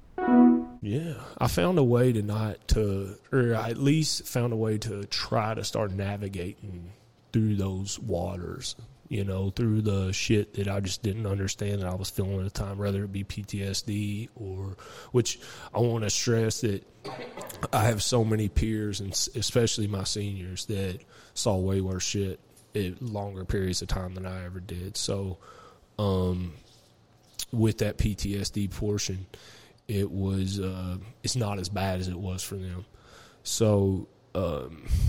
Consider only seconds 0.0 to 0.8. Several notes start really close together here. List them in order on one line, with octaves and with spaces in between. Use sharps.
F#4 E4 B3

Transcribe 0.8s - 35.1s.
yeah, I found a way to not to, or I at least found a way to try to start navigating through those waters. You know, through the shit that I just didn't understand that I was feeling at the time, whether it be PTSD or, which I want to stress that I have so many peers, and especially my seniors, that saw way worse shit at longer periods of time than I ever did. So, um, with that PTSD portion, it was uh, it's not as bad as it was for them. So, um,